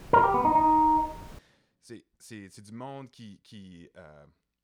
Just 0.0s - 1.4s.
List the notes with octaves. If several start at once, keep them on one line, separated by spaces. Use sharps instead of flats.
A#4
G4
B3
D#4
D#4